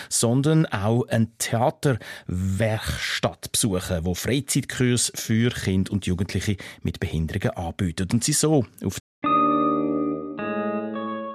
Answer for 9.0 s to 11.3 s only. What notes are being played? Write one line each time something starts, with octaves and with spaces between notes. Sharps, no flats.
D#2 D4 D#6
A2 G#3
C#5